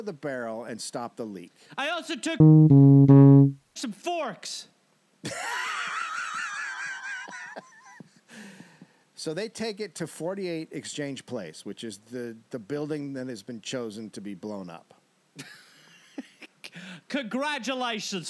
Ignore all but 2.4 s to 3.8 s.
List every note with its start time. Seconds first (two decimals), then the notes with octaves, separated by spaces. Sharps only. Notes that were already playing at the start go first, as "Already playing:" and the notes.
Already playing: D#3
2.70 C#3
3.08 C#3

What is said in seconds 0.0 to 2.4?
the barrel and stop the leak. I also took